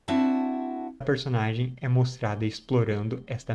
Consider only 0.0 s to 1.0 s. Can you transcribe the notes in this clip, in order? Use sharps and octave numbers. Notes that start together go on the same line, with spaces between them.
C4 D4 E4 F#4 E5 A5